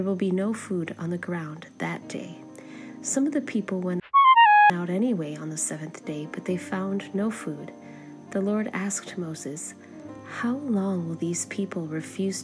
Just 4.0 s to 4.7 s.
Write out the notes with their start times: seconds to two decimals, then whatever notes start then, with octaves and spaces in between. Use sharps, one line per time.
4.14 C#6
4.24 C6
4.35 A#5
4.46 G#5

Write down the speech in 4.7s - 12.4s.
out anyway on the seventh day, but they found no food. The Lord asked Moses, How long will these people refuse